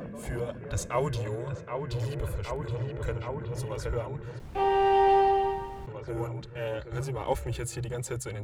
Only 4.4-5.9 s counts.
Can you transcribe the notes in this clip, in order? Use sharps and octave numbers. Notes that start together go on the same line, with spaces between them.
G4 A#5